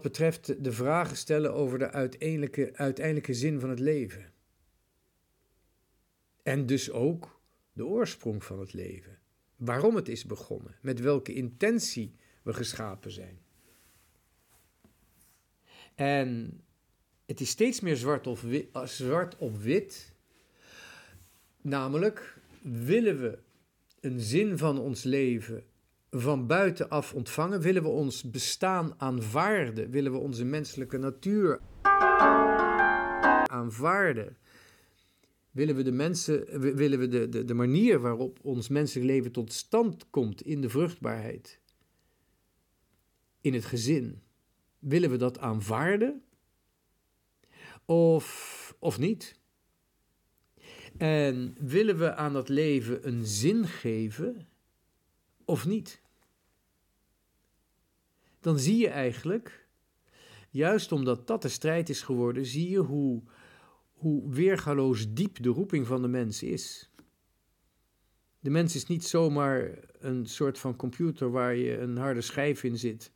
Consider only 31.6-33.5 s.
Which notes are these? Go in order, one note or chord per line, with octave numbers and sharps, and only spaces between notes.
G4 C#6
F#4 G4 C5 E5
G#3 A#3 C#4 A4
F4
G5
B3 C#4 D#4 C5